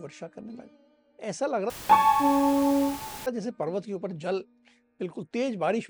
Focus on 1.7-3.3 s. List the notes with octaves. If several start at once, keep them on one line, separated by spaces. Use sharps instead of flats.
G#5 A5 C#6
C#4